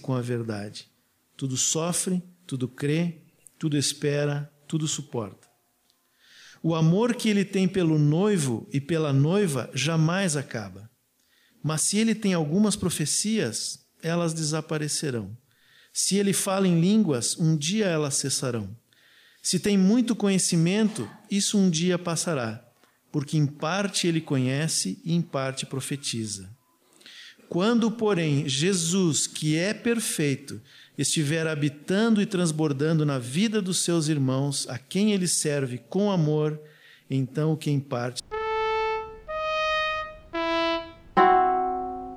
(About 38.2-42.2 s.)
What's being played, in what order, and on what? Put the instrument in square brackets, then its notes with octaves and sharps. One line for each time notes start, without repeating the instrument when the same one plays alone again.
[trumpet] A4
D#5
E4
[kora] C4 E4 F#4